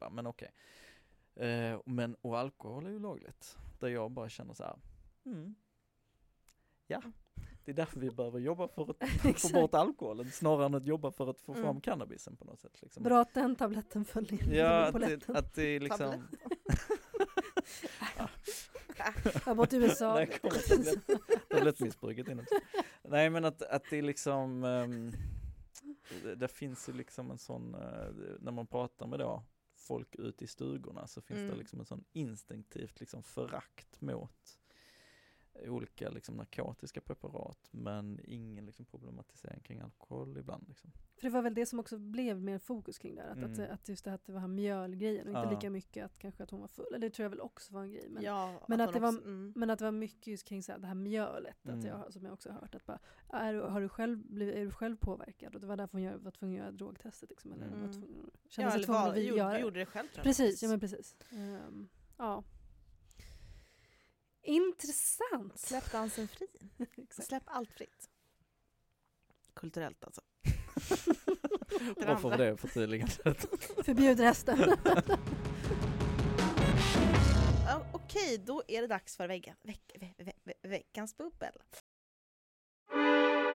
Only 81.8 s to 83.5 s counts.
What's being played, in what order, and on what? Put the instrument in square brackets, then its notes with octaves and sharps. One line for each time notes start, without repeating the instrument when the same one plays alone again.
[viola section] D4 G#4 B4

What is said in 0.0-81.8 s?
bla, men okej. Eh, men, och alkohol är ju lagligt. Där jag bara känner så här, mm, ja, det är därför vi behöver jobba för att få bort alkoholen snarare än att jobba för att få fram Mm. cannabisen på något sätt. Liksom. Bra att den tabletten följer Ja, på att det, att det är liksom. Jag har bott i USA. Tablettmissbruket in också. Nej men att, att det är liksom, um, det, det finns ju liksom en sån, eh, när man pratar med då folk ute i stugorna så finns det Mm. liksom en sån instinktivt liksom förakt mot olika liksom narkotiska preparat men ingen liksom problematisering kring alkohol ibland liksom. För det var väl det som också blev mer fokus kring det här, att, Mm. att, att just det här att det var här mjölgrejen och inte Ja. lika mycket att kanske att hon var full, eller det tror jag väl också var en grej. Men, ja, men att hon det var- också- mm. men att det var mycket just kring så här, det här mjölet, Mm. att jag, som jag också har hört, att bara, är, du- har du själv blivit, är du själv påverkad? Och det var därför hon gör, var tvungen att göra drogtestet liksom, eller Mm. var tvungen, Ja, kände sig eller tvungen var, att vi gjorde, göra gjorde det själv tror jag. Precis, ja men precis. Ehm, ja. Intressant! Släpp dansen fri. Exakt. Släpp allt fritt. Kulturellt alltså. Varför var det förtydligandet? Förbjud resten. Okej, då är det dags för vecka, veck, ve, ve, ve, veckans bubbel.